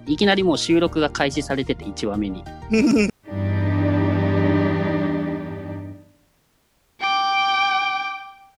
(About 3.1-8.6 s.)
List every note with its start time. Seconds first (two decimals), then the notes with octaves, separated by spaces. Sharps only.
3.26 E2 G2 E3 D4 D#4 G4
7.01 G5 D6